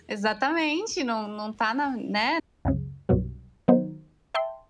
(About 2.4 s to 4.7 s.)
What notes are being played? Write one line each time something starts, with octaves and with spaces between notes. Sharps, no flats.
C#2 F#2 C#3
C2 G2 B2 F#3
D#3 F#3 B3 D#4 C5
E5 G5 A5 C6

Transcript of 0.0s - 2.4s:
Exatamente, não, não tá na, né?